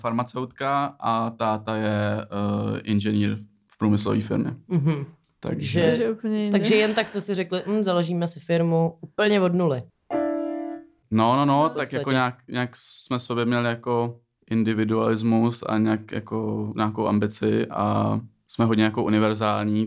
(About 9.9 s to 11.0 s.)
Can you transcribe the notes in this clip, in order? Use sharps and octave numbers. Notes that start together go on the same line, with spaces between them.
D4 E4 D5 F5